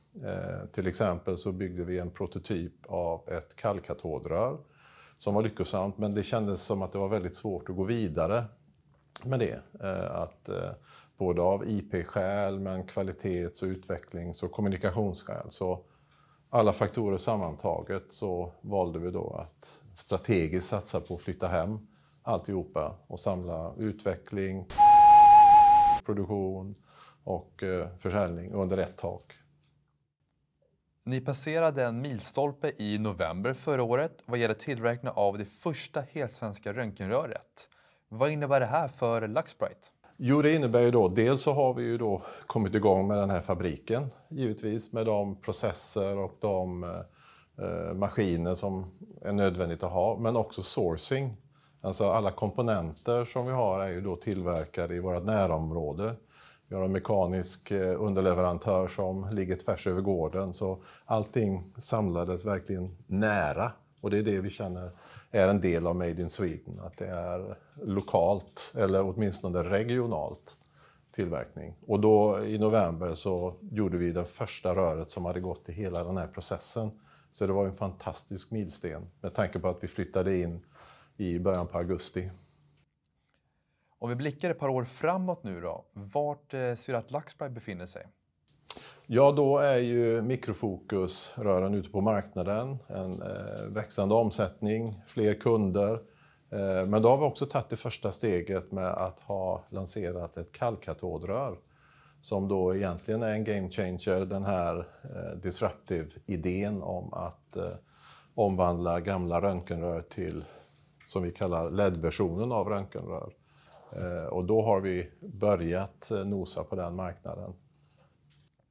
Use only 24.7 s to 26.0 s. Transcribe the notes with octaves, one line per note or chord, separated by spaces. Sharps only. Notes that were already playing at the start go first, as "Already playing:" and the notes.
G#5